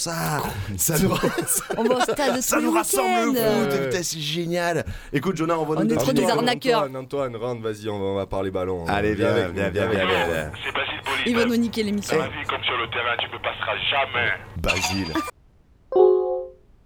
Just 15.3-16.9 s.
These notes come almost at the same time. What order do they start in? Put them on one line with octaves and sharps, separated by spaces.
C5 F#4 G#4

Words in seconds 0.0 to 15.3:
ça. Ça nous, On va au stade ça nous rassemble le foot, c'est génial. Écoute Jonah, on va On nous est trop des Antoine, arnaqueurs. Antoine, Antoine, rentre, vas-y, on va, on va parler ballon. Allez, viens, viens, viens, viens, viens, viens. C'est Basile Il va Polypep. nous niquer l'émission. Dans la vie comme sur le terrain, tu me passeras jamais. Basile.